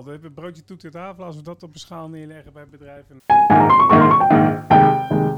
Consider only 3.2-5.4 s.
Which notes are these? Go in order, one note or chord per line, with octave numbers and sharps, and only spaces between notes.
G#5
A#1 G#2 D#3 A#3 G#5
A#5
C6
C#6
A#1 G#2 D#3 A#3 C#6
C6
C#6
G5
A#1 G#2 D#3 A#3
F1 D#2 D#3 G#3 G5
F1 D#2 D#3 G#3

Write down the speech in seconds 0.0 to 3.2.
Het broodje toet de tafel, als we dat op een schaal neerleggen bij bedrijven, en